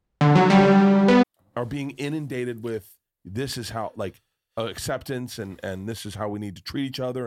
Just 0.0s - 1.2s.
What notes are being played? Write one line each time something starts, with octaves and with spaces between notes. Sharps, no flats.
D3
F#3
G3
B3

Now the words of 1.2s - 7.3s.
are being inundated with this is how like acceptance and and this is how we need to treat each other